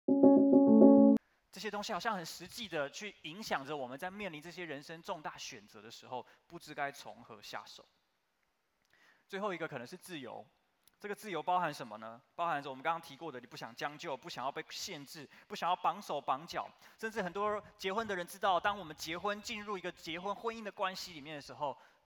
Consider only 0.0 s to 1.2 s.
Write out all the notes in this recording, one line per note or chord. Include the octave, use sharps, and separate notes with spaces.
C#4
C#4
C#4
C#4
A3
C#4
A3